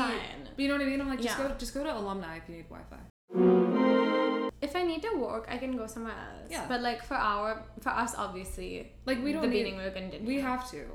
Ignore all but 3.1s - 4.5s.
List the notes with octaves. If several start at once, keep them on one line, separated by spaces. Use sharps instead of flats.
F3 F#3 A#3 B3 F4 G4
A3 C4 D#4 A#4 C6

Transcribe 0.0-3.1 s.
fine. But you know what I mean? I'm like, just Yeah. go, just go to alumni if you need Wi-Fi.